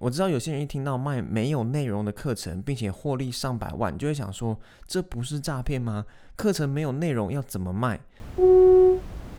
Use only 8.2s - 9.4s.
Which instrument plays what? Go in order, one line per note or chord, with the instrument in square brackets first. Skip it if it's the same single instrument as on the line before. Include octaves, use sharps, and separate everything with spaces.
[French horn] F#4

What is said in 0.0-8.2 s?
我知道有些人一听到卖没有内容的课程，并且获利上百万，就会想说，这不是诈骗吗？课程没有内容要怎么卖？